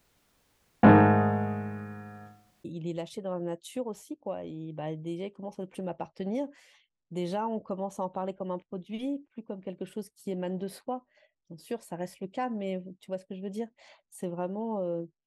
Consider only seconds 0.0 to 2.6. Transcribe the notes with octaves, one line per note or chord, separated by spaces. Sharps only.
G#2 D#3 G#3 A3 D#4